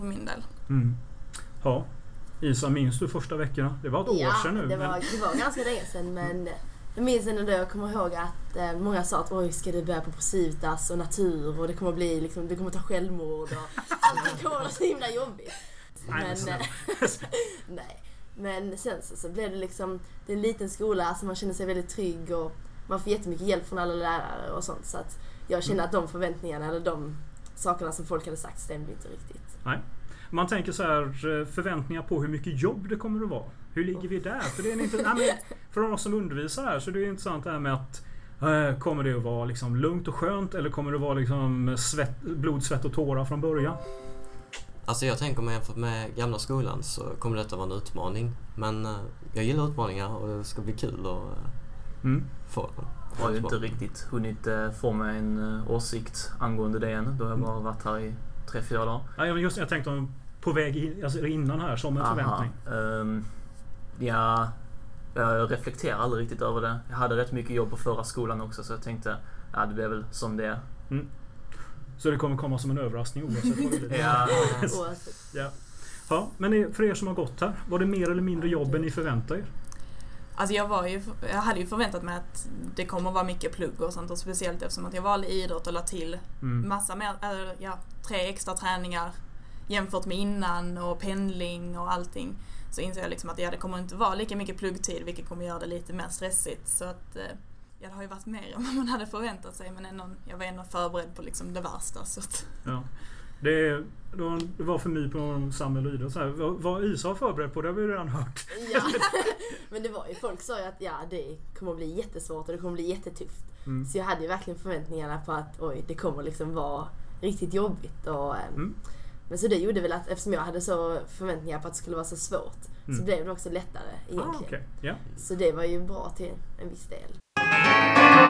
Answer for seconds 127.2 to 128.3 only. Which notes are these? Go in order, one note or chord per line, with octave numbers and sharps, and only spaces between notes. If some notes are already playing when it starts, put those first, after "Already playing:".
G#4
G#3 A4 A#4
A2 C#4 A#4 G5 A5
D#4
A#3 C#4 D4 F4 F#4 B4
C3 D#3 F3 F#3 C4